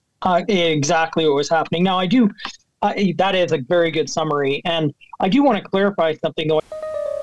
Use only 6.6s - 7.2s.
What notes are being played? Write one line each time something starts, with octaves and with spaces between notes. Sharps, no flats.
D#5
D#5
D5
C#5